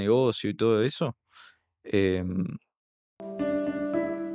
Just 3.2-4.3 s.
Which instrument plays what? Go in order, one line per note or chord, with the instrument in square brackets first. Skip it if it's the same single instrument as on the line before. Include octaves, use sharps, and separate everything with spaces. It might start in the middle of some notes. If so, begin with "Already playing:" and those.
Already playing: [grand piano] G3 E4
[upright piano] D4
D4
E4